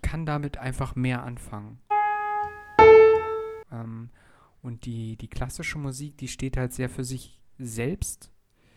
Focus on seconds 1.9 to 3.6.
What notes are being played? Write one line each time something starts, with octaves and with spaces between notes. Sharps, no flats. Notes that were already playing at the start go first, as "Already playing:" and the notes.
Already playing: G#4
A4